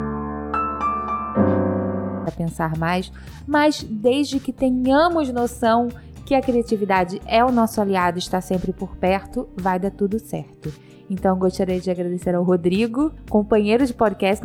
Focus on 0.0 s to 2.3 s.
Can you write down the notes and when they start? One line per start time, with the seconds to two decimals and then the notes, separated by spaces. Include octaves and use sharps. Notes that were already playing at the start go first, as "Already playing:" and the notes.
Already playing: D2 D3 A3 D6
0.54 E6
0.81 D6
1.08 D6
1.35 G1 G2 F#3 C4